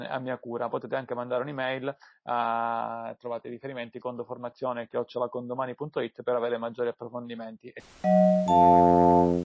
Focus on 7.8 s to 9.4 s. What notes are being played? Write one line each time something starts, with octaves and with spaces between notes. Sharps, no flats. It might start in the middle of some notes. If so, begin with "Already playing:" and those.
F#3 D#5 F#5
F2 F5 A5